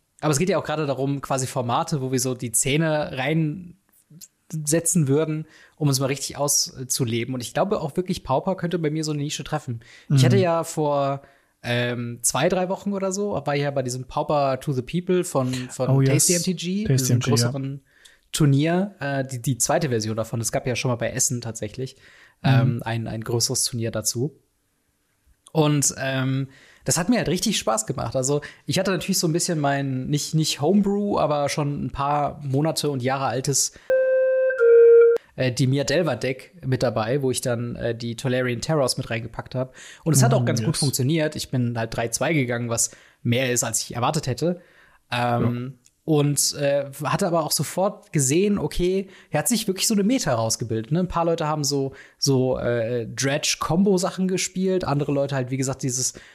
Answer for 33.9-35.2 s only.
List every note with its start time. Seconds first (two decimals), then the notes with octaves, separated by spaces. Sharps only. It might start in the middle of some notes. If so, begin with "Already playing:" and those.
Already playing: C5
34.59 A#4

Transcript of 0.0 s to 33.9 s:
aber es geht ja auch gerade darum, quasi Formate, wo wir so die Zähne reinsetzen würden, um uns mal richtig auszuleben. Und ich glaube auch wirklich, Pauper könnte bei mir so eine Nische treffen. Mhm. Ich hatte ja vor ähm, zwei, drei Wochen oder so, war ich ja bei diesem Pauper to the People von, von oh, Tasty yes. MTG, Tasty diesem MTG, größeren ja. Turnier, äh, die, die zweite Version davon. Es gab ja schon mal bei Essen tatsächlich mhm. ähm, ein, ein größeres Turnier dazu. Und ähm, das hat mir halt richtig Spaß gemacht. Also ich hatte natürlich so ein bisschen mein, nicht, nicht Homebrew, aber schon ein paar Monate und Jahre altes